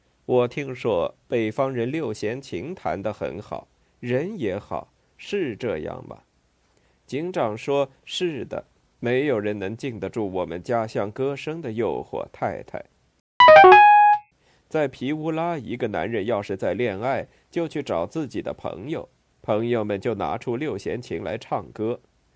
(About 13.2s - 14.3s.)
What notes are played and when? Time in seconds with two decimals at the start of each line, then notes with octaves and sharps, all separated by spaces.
13.40 B5
13.48 D#5
13.56 G5
13.64 F#4
13.72 G#5